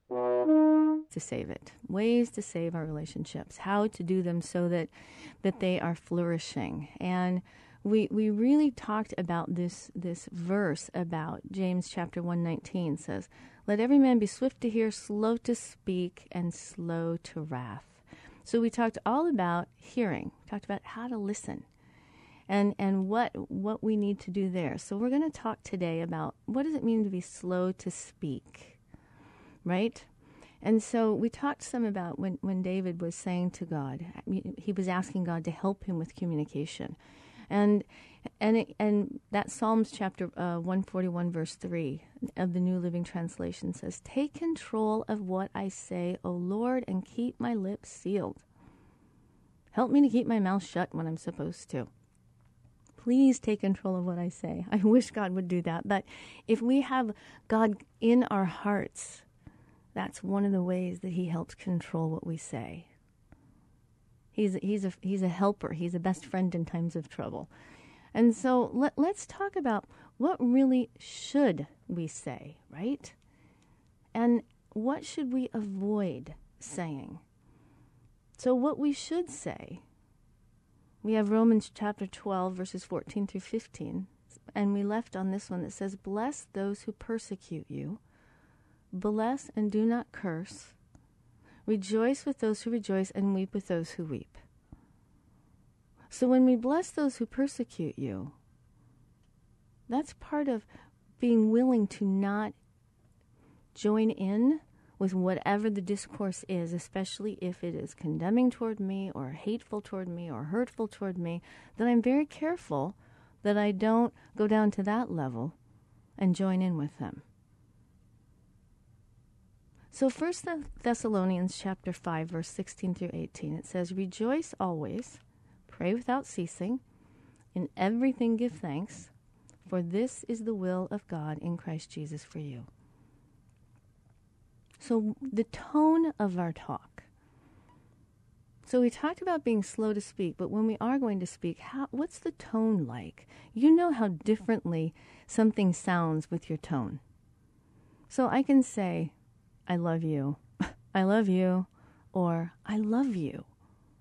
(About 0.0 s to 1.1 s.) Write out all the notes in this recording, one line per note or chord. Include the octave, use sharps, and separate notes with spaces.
B2
D#4